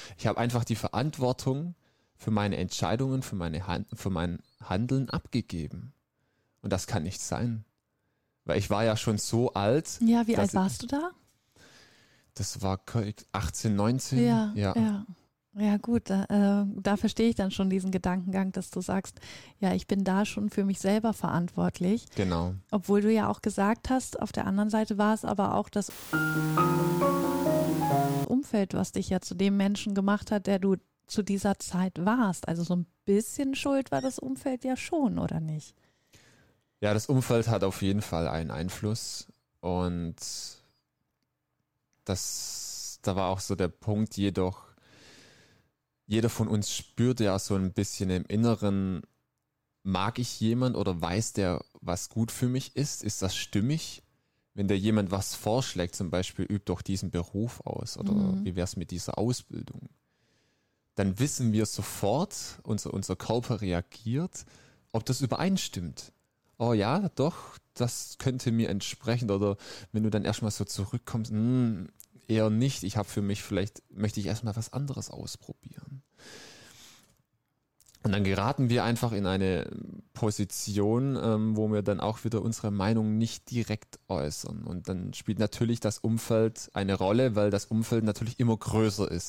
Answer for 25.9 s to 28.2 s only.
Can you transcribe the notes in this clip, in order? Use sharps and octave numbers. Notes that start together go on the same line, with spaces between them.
D#3 F6
D#3
F2 D#6
F2
C#4 C#6
F2
D#3 D#5
D#3
G#5
C#3 F5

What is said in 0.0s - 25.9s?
Ich habe einfach die Verantwortung für meine Entscheidungen, für, meine Hand, für mein Handeln abgegeben. Und das kann nicht sein. Weil ich war ja schon so alt. Ja, wie alt warst du da? Das war 18, 19? Ja, ja. ja. Ja gut, da, äh, da verstehe ich dann schon diesen Gedankengang, dass du sagst, ja, ich bin da schon für mich selber verantwortlich. Genau. Obwohl du ja auch gesagt hast, auf der anderen Seite war es aber auch das